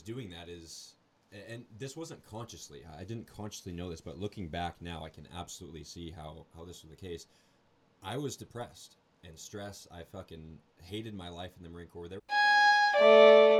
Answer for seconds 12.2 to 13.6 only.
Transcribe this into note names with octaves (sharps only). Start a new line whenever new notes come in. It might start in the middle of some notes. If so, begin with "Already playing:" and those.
G#5
A3 D5